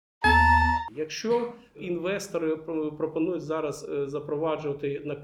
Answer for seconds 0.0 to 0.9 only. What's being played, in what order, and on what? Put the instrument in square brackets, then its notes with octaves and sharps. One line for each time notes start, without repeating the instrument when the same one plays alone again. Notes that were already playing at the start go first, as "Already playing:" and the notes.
[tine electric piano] D#2 B3 [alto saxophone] A5 [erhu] A#5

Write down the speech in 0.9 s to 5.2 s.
Якщо інвестори пропонують зараз е, запроваджувати